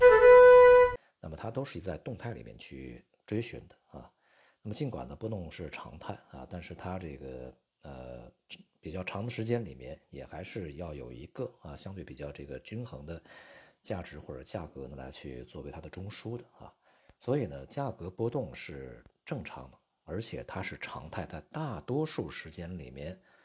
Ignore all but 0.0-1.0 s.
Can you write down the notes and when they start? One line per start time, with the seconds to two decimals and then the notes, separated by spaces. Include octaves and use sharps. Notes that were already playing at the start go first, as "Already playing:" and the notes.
0.01 B4
0.10 A4
0.20 B4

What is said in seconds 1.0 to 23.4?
那么它都是在动态里面去追寻的啊。那么尽管呢波动是常态啊，但是它这个呃比较长的时间里面也还是要有一个啊相对比较这个均衡的价值或者价格呢来去作为它的中枢的啊。所以呢价格波动是正常的，而且它是常态，在大多数时间里面。